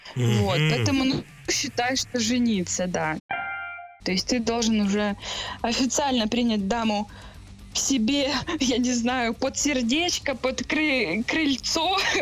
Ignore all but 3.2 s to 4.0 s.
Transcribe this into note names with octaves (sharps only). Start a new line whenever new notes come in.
F5 G5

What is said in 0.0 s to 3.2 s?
Вот, Мгм. поэтому ну, считай, что жениться, да.